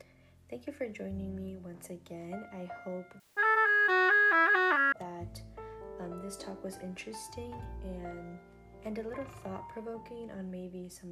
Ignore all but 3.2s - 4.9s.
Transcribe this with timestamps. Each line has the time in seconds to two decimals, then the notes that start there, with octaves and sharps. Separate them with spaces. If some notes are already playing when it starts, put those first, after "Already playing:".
3.38 G#4
3.43 A4
3.56 A4
3.66 G#4
3.88 F#4
4.10 G#4
4.32 E4
4.47 G#4
4.55 F#4
4.72 D4
4.76 C#4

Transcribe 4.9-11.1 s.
that um, this talk was interesting and and a little thought provoking on maybe some